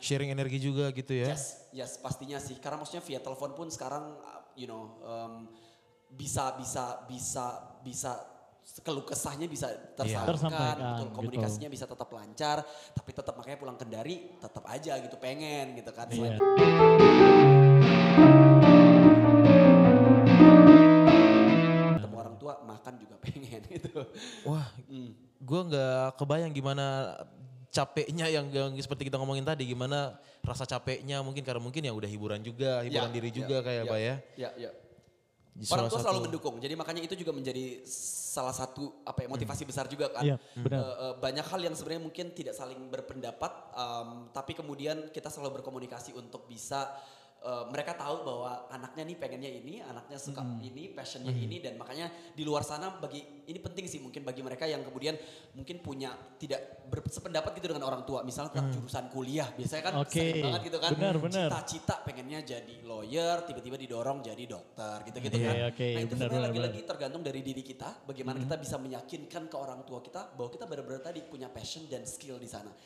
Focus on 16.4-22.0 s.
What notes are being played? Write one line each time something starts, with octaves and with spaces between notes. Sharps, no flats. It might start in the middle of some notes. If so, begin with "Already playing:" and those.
Already playing: G4 G#4
E3 G#4
A4
G3 B3 D#4 F#4 G#4
G4
C#3
F3 A#3 C#4
D#4
C#3 E4
F3 A#3 C#4 D4
A#2 D#4
D4
F3 A#3 C#4
C4
A#2 B3
C4
F3 A#3 C4
D#4
D4
E3 D#4
A3 C#4 E4
E3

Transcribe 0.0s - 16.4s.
Sharing energi juga gitu ya. Yes, yes pastinya sih. Karena maksudnya via telepon pun sekarang, uh, you know, um, bisa bisa bisa bisa keluh kesahnya bisa tersampaikan, Tersampaikan, betul, gitu. komunikasinya bisa tetap lancar, tapi tetap makanya pulang kendari tetap aja gitu pengen gitu kan. Selain Iya.